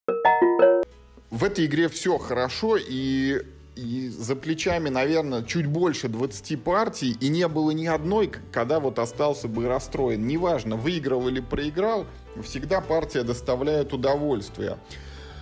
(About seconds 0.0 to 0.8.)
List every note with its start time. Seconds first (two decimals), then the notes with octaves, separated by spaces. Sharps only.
0.08 A#4
0.25 D#5 F#5 A#5
0.42 F4
0.59 A#4 C#5